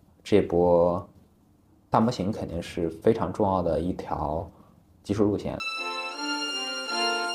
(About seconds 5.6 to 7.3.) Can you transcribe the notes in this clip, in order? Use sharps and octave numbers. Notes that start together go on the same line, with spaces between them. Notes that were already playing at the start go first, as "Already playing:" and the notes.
Already playing: E6
C4 F4 A4
D4 A4 F6
C4 G4
A#3 F4 A4 F6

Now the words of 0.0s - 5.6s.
这波大模型肯定是非常重要的一条技术路线。